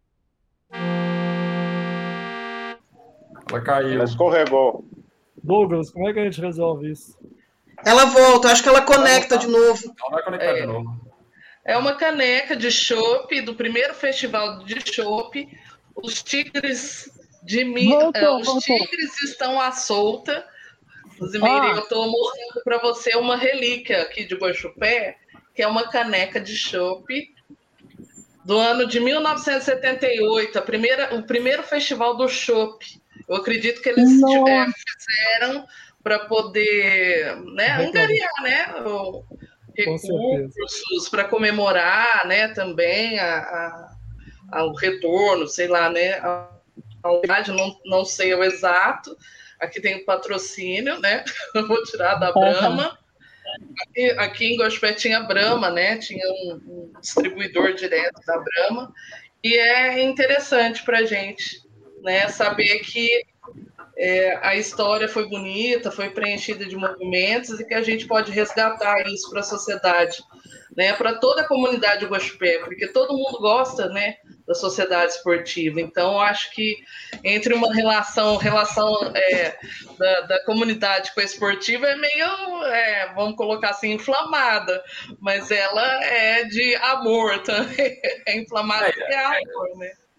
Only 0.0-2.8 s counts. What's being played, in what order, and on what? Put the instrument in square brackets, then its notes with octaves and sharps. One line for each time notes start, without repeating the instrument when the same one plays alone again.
[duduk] F3 [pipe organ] A#3 G4